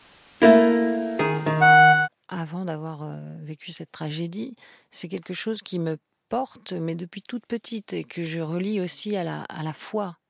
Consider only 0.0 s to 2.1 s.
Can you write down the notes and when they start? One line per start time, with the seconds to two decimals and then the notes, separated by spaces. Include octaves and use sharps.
0.42 A3 A#3 E4
1.19 D#3 G#4
1.46 D#3
1.61 F#5